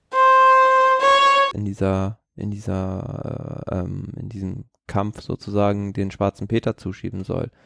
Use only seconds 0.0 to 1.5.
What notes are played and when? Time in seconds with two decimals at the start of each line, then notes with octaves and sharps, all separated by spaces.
0.14 C5
1.01 C#5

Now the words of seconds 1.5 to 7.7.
in dieser in dieser, äh, ähm, in diesem Kampf sozusagen den schwarzen Peter zuschieben soll.